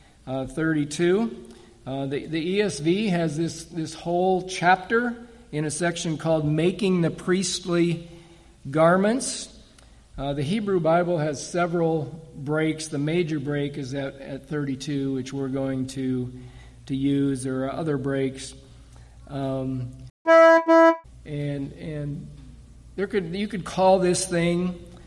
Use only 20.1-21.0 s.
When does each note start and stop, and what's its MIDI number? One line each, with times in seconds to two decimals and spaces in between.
20.27 20.57 64
20.68 20.89 64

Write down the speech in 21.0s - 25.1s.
and, and there could, you could call this thing